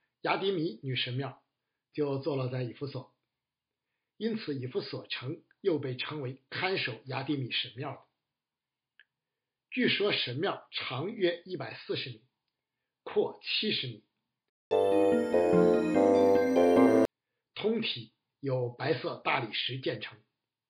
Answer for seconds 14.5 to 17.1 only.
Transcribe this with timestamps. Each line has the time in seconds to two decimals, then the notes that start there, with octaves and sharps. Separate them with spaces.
14.71 G2 A4
14.92 D#4
15.12 A#3
15.33 F2 D#4
15.53 F3
15.74 D#4
15.94 G2 C4
16.15 D5
16.35 C4
16.56 F2 G4
16.76 A#2 C4
16.87 A2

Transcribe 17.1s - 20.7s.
通体由白色大理石建成，